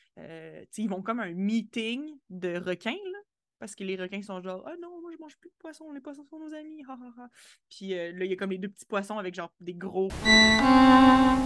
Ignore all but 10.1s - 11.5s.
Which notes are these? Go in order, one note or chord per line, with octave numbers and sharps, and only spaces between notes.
A3 B6
C4 C#4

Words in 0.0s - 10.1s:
euh, ils vont comme un meeting de requins, là, parce que les requins sont genre, ah non, moi je mange plus de poissons, les poissons sont nos amis, ha ha ha. Puis euh, là, il y a comme les deux petits poissons avec genre des gros